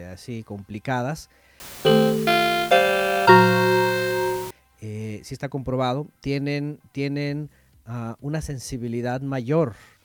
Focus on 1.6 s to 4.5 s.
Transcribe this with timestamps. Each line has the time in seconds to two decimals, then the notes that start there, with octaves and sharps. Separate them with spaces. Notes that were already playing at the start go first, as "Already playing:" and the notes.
1.85 D#3 A3 C4 G4 A4 F#7
2.27 F4
2.71 G3 C5 F5
3.27 A#2 F#3 F#4 C5 A#5 F6